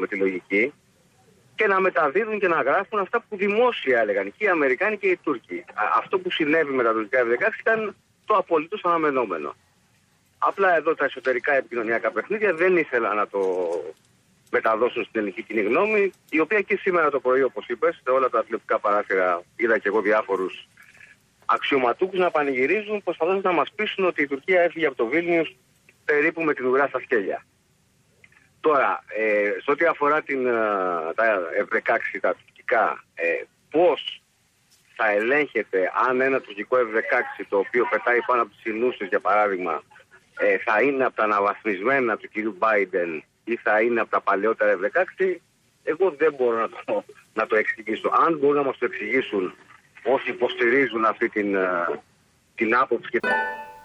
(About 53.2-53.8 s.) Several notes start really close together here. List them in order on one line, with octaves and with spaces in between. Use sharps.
B4 D5 A5